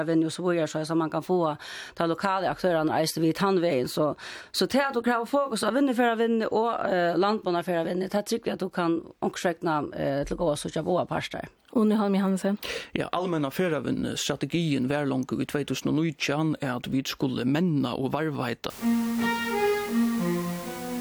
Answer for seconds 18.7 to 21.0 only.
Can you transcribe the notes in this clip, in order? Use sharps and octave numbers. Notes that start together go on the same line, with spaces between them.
A#3
A#4
G#4
A#3
F3
B3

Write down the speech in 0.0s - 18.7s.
vinnare och så vidare, så, så man kan få ta lokala aktörerna även vid tandvägen. Så, så till att du kräver fokus av vinnarfära vinnare och eh, landbundna fära vinnare, det är tryggt att du kan som omkring eh, til å gå og søke våre parster. Og nu har vi Hansen. Ja, allmänna färdavn strategin var långt i 2019 er at vi skulle menna och varvaita